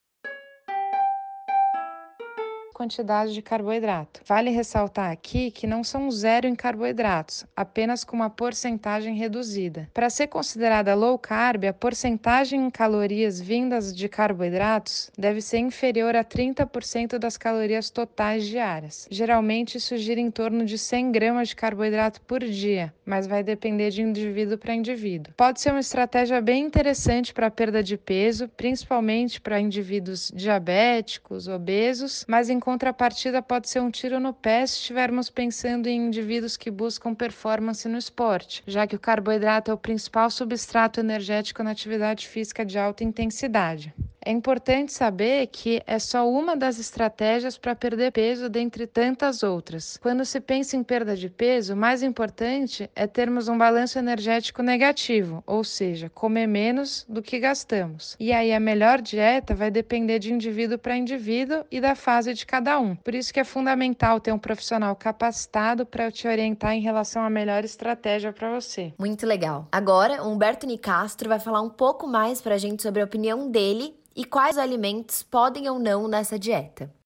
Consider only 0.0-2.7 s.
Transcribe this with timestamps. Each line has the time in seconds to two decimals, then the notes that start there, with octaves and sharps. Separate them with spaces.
0.24 C#5
0.68 G4
0.93 G5
1.48 G5
1.74 E4
2.20 A#4
2.37 A4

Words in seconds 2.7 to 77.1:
quantidades de carboidrato. Vale ressaltar aqui que não são zero em carboidratos, apenas com uma porcentagem reduzida. Para ser considerada low carb, a porcentagem em calorias vindas de carboidratos deve ser inferior a 30% da das calorias totais diárias. Geralmente isso gira em torno de 100 gramas de carboidrato por dia, mas vai depender de indivíduo para indivíduo. Pode ser uma estratégia bem interessante para perda de peso, principalmente para indivíduos diabéticos, obesos, mas em contrapartida pode ser um tiro no pé se estivermos pensando em indivíduos que buscam performance no esporte, já que o carboidrato é o principal substrato energético na atividade física de alta intensidade. É importante saber que é só uma das estratégias para perder peso dentre tantas outras. Quando se pensa em perda de peso, o mais importante é termos um balanço energético negativo, ou seja, comer menos do que gastamos. E aí a melhor dieta vai depender de indivíduo para indivíduo e da fase de cada um. Por isso que é fundamental ter um profissional capacitado para te orientar em relação à melhor estratégia para você. Muito legal. Agora, Humberto Nicastro vai falar um pouco mais para a gente sobre a opinião dele e quais alimentos podem ou não nessa dieta.